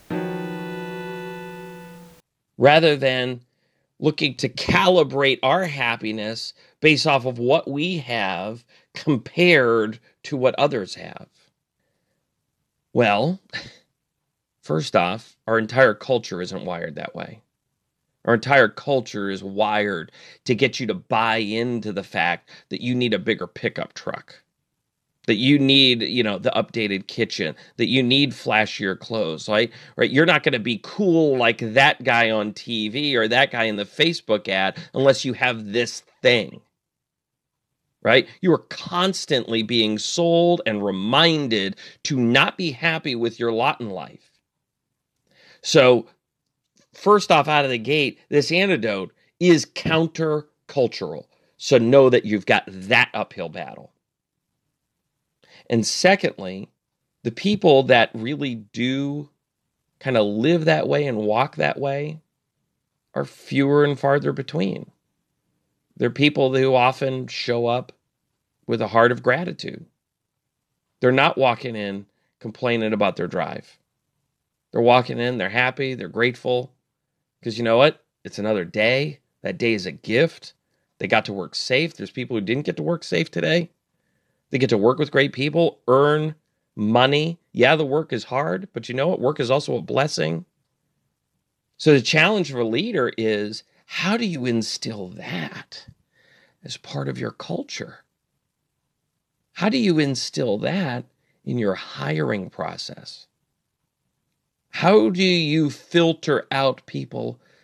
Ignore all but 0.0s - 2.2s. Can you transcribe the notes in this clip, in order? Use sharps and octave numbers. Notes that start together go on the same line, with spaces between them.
D#3 F3 F#3 F#4 B4 A5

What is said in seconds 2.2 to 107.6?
rather than looking to calibrate our happiness based off of what we have compared to what others have. Well, first off, our entire culture isn't wired that way. Our entire culture is wired to get you to buy into the fact that you need a bigger pickup truck that you need, you know, the updated kitchen, that you need flashier clothes, right? Right? You're not going to be cool like that guy on TV or that guy in the Facebook ad unless you have this thing. Right? You are constantly being sold and reminded to not be happy with your lot in life. So, first off, out of the gate, this antidote is countercultural. So, know that you've got that uphill battle. And secondly, the people that really do kind of live that way and walk that way are fewer and farther between. They're people who often show up with a heart of gratitude. They're not walking in complaining about their drive. They're walking in, they're happy, they're grateful because you know what? It's another day. That day is a gift. They got to work safe. There's people who didn't get to work safe today. They get to work with great people, earn money. Yeah, the work is hard, but you know what? Work is also a blessing. So the challenge for a leader is how do you instill that as part of your culture? How do you instill that in your hiring process? How do you filter out people